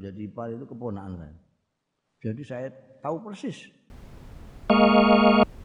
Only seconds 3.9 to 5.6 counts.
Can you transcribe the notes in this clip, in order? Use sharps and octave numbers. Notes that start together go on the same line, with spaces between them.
G#3 A#3 D#5 F5 C#6